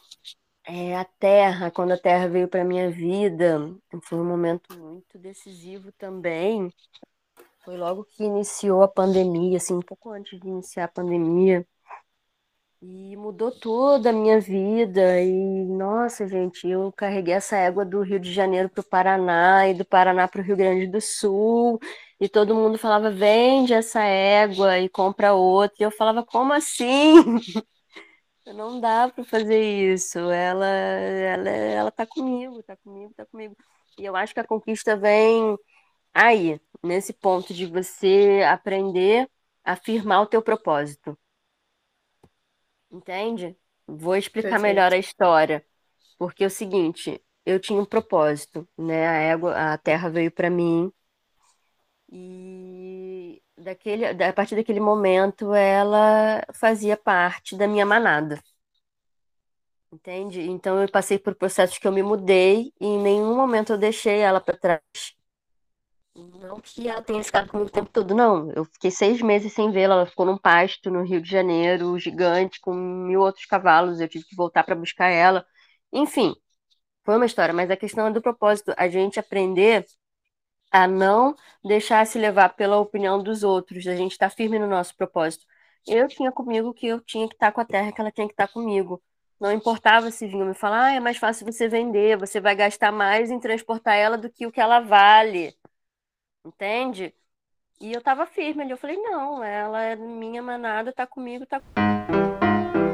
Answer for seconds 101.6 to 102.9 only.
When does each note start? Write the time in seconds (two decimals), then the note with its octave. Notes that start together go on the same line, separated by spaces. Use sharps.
101.77 G#2
102.09 E3 G3
102.42 G#2 F4
102.74 E3 G3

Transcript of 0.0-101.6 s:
É, a Terra, quando a Terra veio para minha vida, foi um momento muito decisivo também. Foi logo que iniciou a pandemia, assim, um pouco antes de iniciar a pandemia. E mudou toda a minha vida. E, nossa, gente, eu carreguei essa égua do Rio de Janeiro para o Paraná e do Paraná para o Rio Grande do Sul. E todo mundo falava: vende essa égua e compra outra. E eu falava: como assim? Não dá para fazer isso. Ela, ela, ela tá comigo, tá comigo, tá comigo. E eu acho que a conquista vem aí, nesse ponto de você aprender a firmar o teu propósito. Entende? Vou explicar Perfeito. melhor a história. Porque é o seguinte, eu tinha um propósito, né? A égua, a terra veio para mim e daquele, a partir daquele momento ela fazia parte da minha manada. Entende? Então eu passei por processos que eu me mudei e em nenhum momento eu deixei ela para trás. Não que ela tenha ficado comigo o tempo todo, não. Eu fiquei seis meses sem vê-la. Ela ficou num pasto no Rio de Janeiro, gigante, com mil outros cavalos. Eu tive que voltar para buscar ela. Enfim, foi uma história. Mas a questão é do propósito. A gente aprender a não deixar se levar pela opinião dos outros. A gente estar tá firme no nosso propósito. Eu tinha comigo que eu tinha que estar tá com a terra, que ela tinha que estar tá comigo. Não importava se vinham me falar, ah, é mais fácil você vender, você vai gastar mais em transportar ela do que o que ela vale entende? E eu tava firme ali, eu falei, não, ela é minha manada, tá comigo, tá